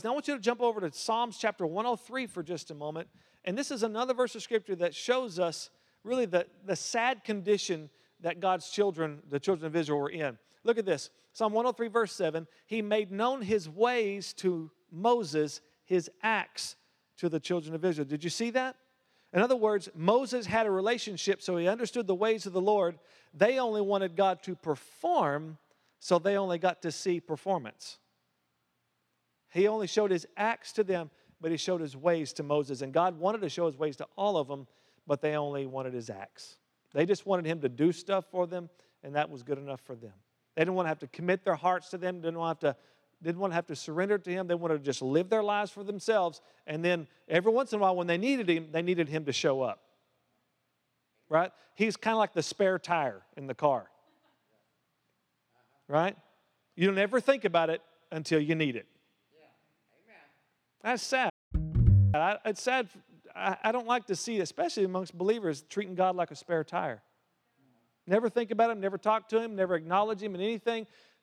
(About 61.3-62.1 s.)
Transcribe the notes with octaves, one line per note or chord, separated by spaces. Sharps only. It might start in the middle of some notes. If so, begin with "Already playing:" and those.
D#3
A#2 F3
G2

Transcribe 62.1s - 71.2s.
I, it's sad. I, I, don't like to see, especially amongst believers, treating God like a spare tire. Never think about him, never talk to him, never acknowledge him in anything.